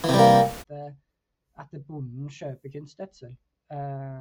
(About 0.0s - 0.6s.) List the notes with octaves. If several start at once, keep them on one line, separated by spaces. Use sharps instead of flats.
C3 E3 G3 A#3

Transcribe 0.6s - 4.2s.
uh, at bonden kjøper kunstgjødsel.